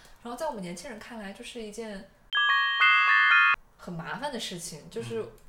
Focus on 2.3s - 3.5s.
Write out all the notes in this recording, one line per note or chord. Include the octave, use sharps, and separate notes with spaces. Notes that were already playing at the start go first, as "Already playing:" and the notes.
D6 G#6 G7
C#6 A#6
C#6 D#6 F#6 C7 E7 G7
C#6 A6 A#6
F6 F#6 A6 C7 D#7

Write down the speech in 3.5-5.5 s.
很麻烦的事情，就是。